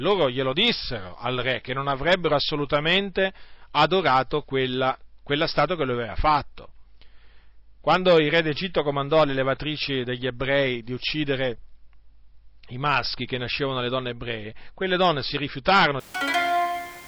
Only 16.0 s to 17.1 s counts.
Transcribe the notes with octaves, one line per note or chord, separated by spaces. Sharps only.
F#4
C#4
E4
F4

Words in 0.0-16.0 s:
loro glielo dissero al re che non avrebbero assolutamente adorato quella, quella statua che lui aveva fatto. Quando il re d'Egitto comandò alle levatrici degli ebrei di uccidere i maschi che nascevano dalle donne ebree, quelle donne si rifiutarono